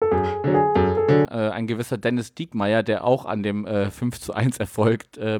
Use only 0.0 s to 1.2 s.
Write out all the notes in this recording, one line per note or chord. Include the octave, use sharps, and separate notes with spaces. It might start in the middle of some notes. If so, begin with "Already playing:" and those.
A4
F#2 G#4
D3 F#3
G#4
F#2 A4
A4
D3 F#3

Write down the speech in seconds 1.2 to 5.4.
Äh, ein gewisser Dennis Diekmeyer, der auch an dem äh, 5 zu 1 Erfolg äh,